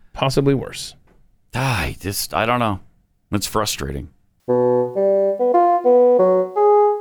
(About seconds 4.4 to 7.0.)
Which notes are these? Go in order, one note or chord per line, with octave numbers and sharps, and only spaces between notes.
B2
G3
B3
F4
B3
F#3
G#4